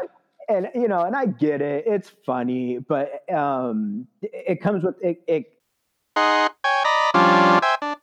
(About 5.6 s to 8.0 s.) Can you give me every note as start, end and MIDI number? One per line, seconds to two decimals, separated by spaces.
6.16 6.47 63
6.16 6.47 68
6.16 6.47 78
6.16 6.47 84
6.64 6.83 73
6.64 6.83 79
6.64 6.83 80
6.85 7.10 74
6.85 7.10 75
6.85 7.10 82
6.85 7.10 83
7.14 7.59 53
7.14 7.59 55
7.14 7.59 61
7.14 7.59 62
7.14 7.59 65
7.62 7.75 72
7.62 7.75 76
7.62 7.75 79
7.62 7.75 80
7.82 7.93 62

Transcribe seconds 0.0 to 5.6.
and you know, and I get it. It's funny, but um, it comes with it, it.